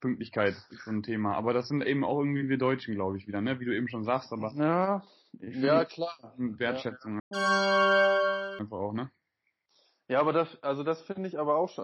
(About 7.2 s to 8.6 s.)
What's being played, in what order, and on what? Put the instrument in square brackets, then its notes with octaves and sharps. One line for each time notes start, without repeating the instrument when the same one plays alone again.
[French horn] G3 [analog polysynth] C#6 F6 G6